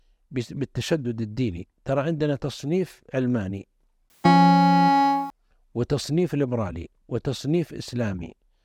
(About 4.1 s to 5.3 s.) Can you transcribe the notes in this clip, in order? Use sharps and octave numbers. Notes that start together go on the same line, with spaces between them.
F3 C#4